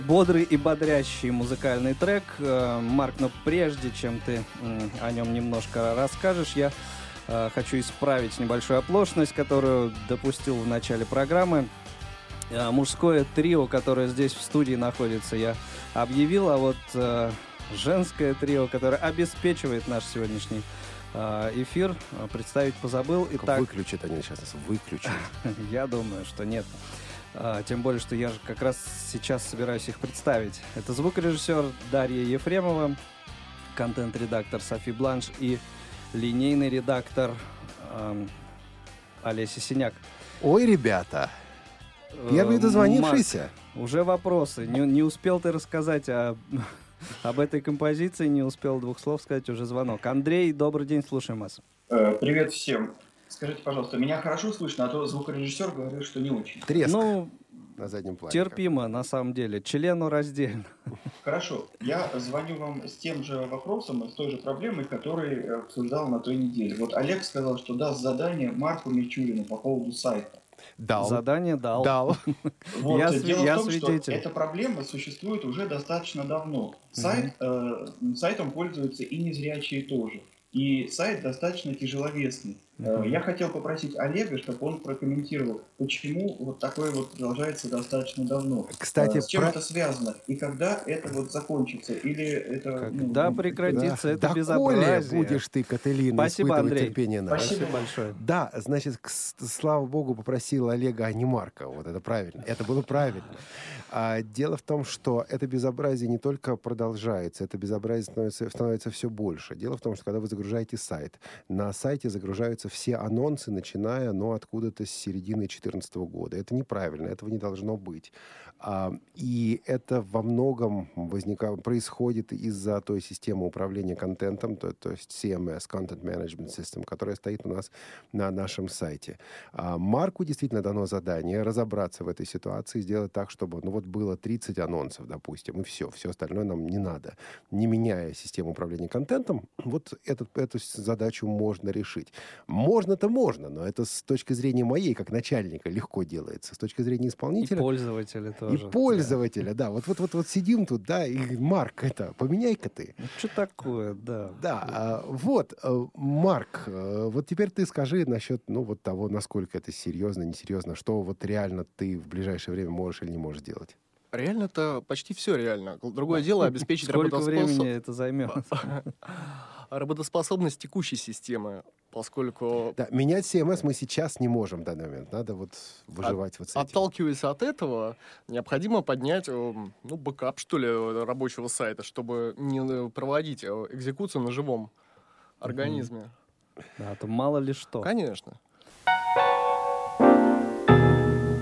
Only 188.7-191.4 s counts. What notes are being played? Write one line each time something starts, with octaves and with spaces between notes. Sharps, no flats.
F#5 A#5
B4 C#5 F#5 G5 A5 C#6
A#3 C4 D4 F4 G4
D#2 B2 A#3 G#4 E6 A6